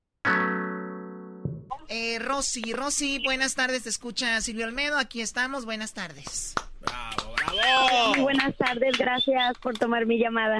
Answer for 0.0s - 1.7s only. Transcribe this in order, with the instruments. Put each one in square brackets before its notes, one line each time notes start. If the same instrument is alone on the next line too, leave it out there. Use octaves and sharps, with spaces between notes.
[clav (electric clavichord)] F#3 A3 B3 C#4